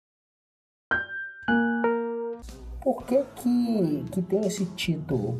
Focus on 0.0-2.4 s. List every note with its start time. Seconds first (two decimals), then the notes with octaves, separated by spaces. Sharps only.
0.91 G6
1.48 A#3 G#5 F#6
1.84 A#4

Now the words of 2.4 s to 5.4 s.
Por que, que, que tem esse título?